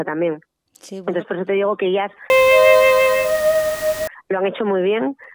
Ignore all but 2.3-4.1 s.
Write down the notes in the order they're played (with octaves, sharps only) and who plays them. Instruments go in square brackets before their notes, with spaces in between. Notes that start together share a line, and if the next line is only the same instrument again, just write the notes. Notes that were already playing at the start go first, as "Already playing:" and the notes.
Already playing: [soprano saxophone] C5
[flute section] D#5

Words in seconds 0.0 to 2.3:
también entonces por eso te digo que ellas